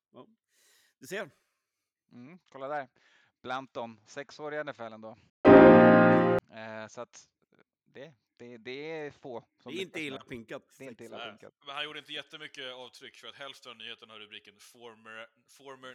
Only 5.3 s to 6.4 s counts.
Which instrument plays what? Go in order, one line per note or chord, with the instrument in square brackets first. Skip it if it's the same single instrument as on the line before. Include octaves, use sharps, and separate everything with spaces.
[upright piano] A#2 F3 C4 D#4 G4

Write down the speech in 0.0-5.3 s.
Ja. Du ser. Mm, kolla där. Blanton, sex år i NFL ändå.